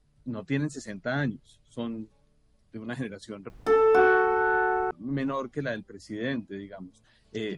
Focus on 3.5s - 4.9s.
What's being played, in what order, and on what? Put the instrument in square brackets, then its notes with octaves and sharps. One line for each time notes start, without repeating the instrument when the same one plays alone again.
[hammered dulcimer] A4
F#4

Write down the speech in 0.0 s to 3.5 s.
no tienen 60 años, son de una generación